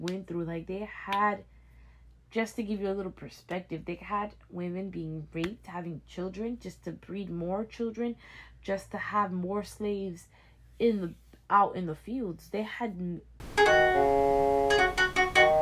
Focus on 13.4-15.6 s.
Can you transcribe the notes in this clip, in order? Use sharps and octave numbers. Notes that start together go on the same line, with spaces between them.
G#4
D#3 F#4
C#3
G#4
F#4
F#4
F#4
D#3 F#4